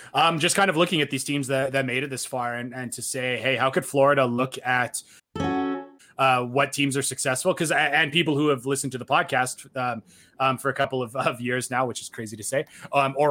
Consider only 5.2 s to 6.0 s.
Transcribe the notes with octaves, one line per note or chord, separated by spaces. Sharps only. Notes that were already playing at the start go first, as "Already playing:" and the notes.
C#4 F#4 A4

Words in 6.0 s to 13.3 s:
uh, what teams are successful? Because and people who have listened to the podcast um, um, for a couple of, of, years now, which is crazy to say, um, or